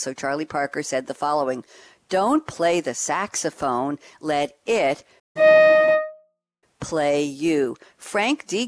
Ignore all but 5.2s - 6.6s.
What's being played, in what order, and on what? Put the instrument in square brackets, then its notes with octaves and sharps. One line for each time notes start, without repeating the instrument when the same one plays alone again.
[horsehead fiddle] D#5